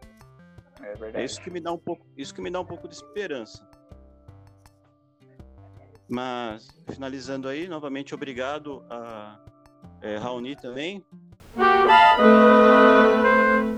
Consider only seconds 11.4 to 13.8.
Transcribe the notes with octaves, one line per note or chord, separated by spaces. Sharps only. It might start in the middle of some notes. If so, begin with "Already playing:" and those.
A#3 F#4 G4
D#5 F5 A5 B5
A3 C4 B4 D#5
C5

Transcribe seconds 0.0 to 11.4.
É É verdade. isso que me dá um pouco, isso que me dá um pouco de esperança. Mas finalizando aí, novamente obrigado a é, Raoni também